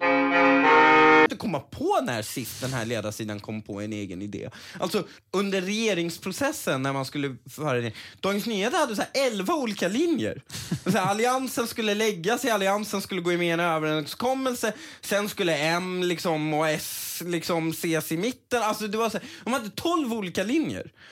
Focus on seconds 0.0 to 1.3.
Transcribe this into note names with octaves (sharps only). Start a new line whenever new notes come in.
C#3 F3
C#3 F3
C3 D#3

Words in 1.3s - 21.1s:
inte komma på när sist den här ledarsidan kom på en egen idé. Alltså under regeringsprocessen när man skulle föra det. Dagens Nyheter hade så här 11 olika linjer. Så här, alliansen skulle lägga sig, alliansen skulle gå med i en överenskommelse, sen skulle M liksom, och S liksom, ses i mitten. Alltså, det var så här, de hade 12 olika linjer.